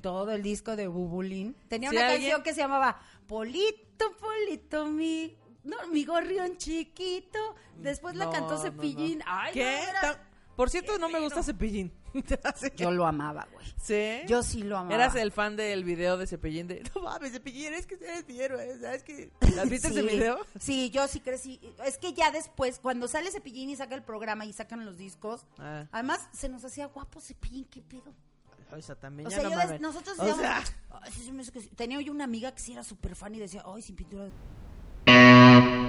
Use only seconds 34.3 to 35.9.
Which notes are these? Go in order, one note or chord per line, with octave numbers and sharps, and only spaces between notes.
B2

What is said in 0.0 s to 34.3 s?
todo el disco de Bubulín tenía Si una alguien- canción que se llamaba Polito, Polito, mi, no, mi gorrión chiquito. Después la cantó Cepillín. no. Ay, ¿Qué? Por cierto, no me gusta Cepillín. Yo lo amaba, güey. ¿Sí? Yo sí lo amaba. Eras el fan del video de Cepillín de... No mames, Cepillín, es que eres mi héroe, ¿sabes qué? ¿Has visto ese Sí, video? Sí, yo sí crecí. Es que ya después, cuando sale Cepillín y saca el programa y sacan los discos, Ah. además se nos hacía guapo Cepillín, ¿qué pedo? O sea, también O ya sea, no yo nosotros O sea, "Ay, sí, se me hace que sí". tenía yo una amiga que sí era súper fan y decía, ay, sin pintura debe